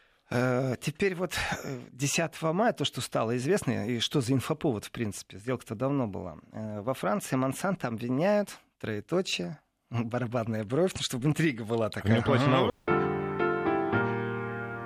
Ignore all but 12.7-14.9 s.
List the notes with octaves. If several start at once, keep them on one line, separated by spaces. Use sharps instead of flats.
F2 D3 G3 F4 A4
F4 A4
E4 G4
A#2 G3 A#3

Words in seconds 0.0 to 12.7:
Э, теперь вот 10 э, мая, то, что стало известно, и что за инфоповод, в принципе, сделка-то давно была. Во Франции Монсанто обвиняют, троеточие, барабанная бровь, ну, чтобы интрига была такая.